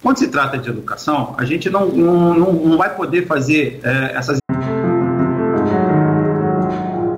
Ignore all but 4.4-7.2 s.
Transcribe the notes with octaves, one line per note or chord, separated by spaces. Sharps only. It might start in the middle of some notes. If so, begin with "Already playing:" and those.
C3
A3
F3
C3
C3
A3
G#2
F#3
D#3
G#2
G#2
F#3
A#1
F#3
A#2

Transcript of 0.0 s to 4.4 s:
Quando se trata de educação, a gente não, não, não vai poder fazer é, essas